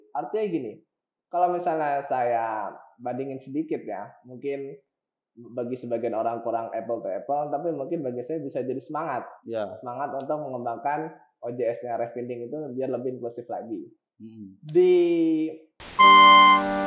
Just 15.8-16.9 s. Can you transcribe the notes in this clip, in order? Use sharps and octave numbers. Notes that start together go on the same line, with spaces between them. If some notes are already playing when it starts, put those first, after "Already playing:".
G3 A#3 D4 G4 C6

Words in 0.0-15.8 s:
Artinya gini, kalau misalnya saya bandingin sedikit ya, mungkin bagi sebagian orang kurang apple to apple, tapi mungkin bagi saya bisa jadi semangat, ya. semangat untuk mengembangkan OJS-nya Refinding itu biar lebih inklusif lagi. Hmm, Di